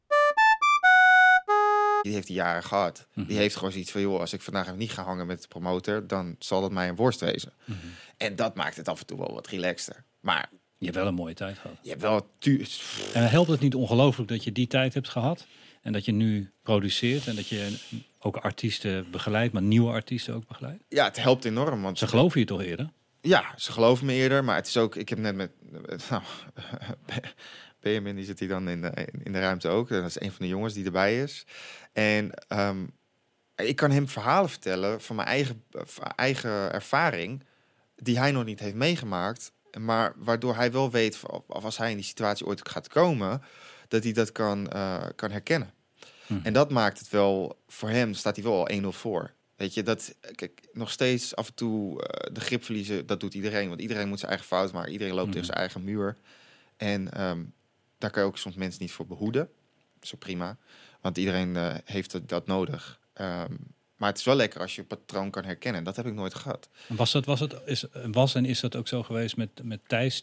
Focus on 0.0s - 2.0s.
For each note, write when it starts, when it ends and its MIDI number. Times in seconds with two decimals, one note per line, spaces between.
0.11 0.30 74
0.38 0.53 81
0.62 0.76 86
0.84 1.37 78
1.49 2.01 68